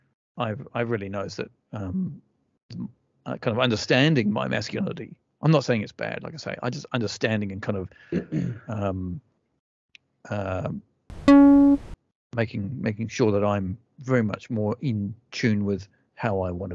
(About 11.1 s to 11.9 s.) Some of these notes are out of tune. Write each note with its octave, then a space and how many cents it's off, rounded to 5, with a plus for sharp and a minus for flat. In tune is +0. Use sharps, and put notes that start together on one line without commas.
C#4 +25